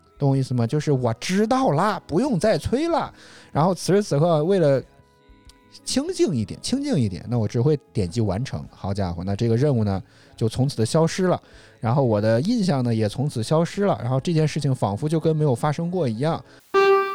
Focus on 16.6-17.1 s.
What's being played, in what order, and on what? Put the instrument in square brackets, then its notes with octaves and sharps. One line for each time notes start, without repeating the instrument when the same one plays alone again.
[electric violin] G4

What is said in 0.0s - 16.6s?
懂我意思吗？就是我知道啦，不用再催了。然后此时此刻，为了清静一点，清静一点，那我只会点击完成。好家伙，那这个任务呢，就从此的消失了。然后我的印象呢，也从此消失了。然后这件事情仿佛就跟没有发生过一样。